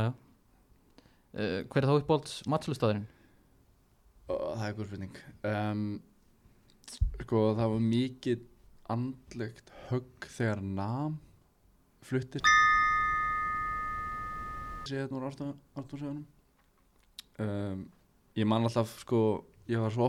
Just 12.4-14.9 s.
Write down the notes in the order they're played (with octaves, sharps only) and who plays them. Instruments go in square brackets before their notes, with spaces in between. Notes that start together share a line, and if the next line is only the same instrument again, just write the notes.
[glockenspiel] D#6 A6 A#6 C7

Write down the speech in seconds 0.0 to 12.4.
já. Uh, Hver er þá uppbólt matslustæðurinn? og það er góð spurning. Um, sko það var mikið andlegt högg þegar nam flutti